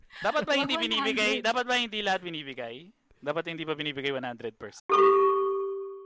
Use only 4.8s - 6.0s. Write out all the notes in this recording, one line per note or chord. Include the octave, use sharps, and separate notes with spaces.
G4 A4 C#6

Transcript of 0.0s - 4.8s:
Dapat ba hindi 100. binibigay? Dapat ba hindi lahat binibigay? Dapat hindi ba binibigay 100%?